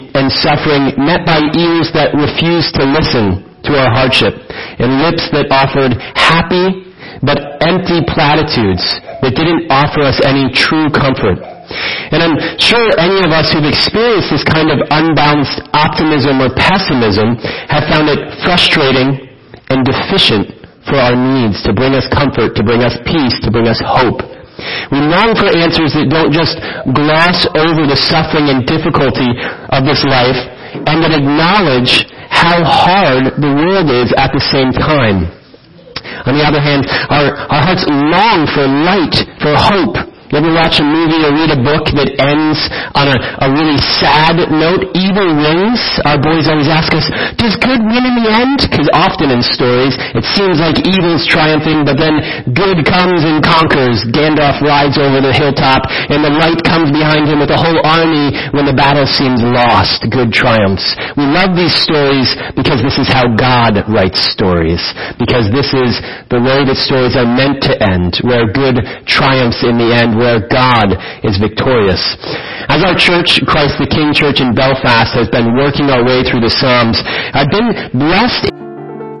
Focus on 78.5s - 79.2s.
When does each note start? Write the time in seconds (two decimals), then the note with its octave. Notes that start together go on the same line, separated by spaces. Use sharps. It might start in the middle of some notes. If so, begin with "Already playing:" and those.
Already playing: D3 F4
78.60 A3 F4
78.77 D3 G4
78.89 A4
78.94 A3
79.00 A4